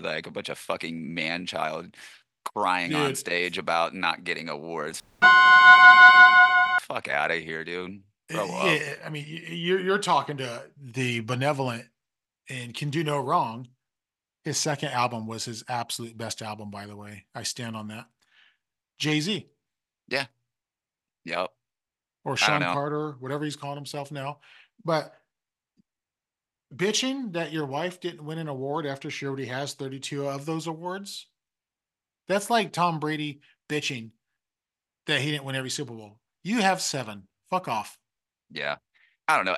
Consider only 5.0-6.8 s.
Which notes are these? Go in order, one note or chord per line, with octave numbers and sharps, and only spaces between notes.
F#5 C6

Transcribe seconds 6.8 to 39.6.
Fuck out of here, dude. Eh, up. Yeah, I mean, you're you're talking to the benevolent and can do no wrong. His second album was his absolute best album, by the way. I stand on that. Jay Z Yeah. Yep. or Sean. Carter, whatever he's calling himself now. But bitching that your wife didn't win an award after she already has 32 of those awards, that's like Tom Brady bitching that he didn't win every Super Bowl. You have seven. Fuck off. Yeah. I don't know.